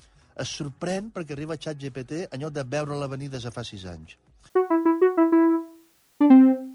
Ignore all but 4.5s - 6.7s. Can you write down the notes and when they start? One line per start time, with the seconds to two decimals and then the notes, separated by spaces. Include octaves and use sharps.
4.55 F#4
4.70 E4
4.85 E4
5.01 F#4
5.17 E4
5.32 E4
6.20 D4
6.30 C4